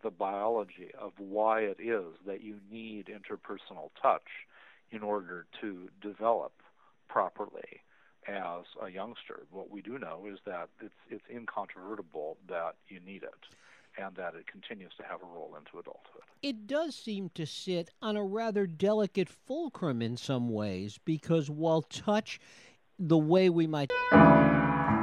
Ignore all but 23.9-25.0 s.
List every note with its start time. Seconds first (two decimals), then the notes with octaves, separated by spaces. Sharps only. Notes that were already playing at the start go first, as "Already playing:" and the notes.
Already playing: B4
24.11 D2 C#3 E3 A3 D4
24.88 A2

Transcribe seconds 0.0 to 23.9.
the biology of why it is that you need interpersonal touch in order to develop properly as a youngster. What we do know is that it's it's incontrovertible that you need it and that it continues to have a role into adulthood. It does seem to sit on a rather delicate fulcrum in some ways because while touch the way we might